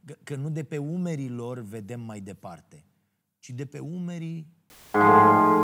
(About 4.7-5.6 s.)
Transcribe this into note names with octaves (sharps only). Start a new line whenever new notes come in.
G#2
F3
A2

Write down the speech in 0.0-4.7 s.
că nu de pe umerii lor vedem mai departe, ci de pe umerii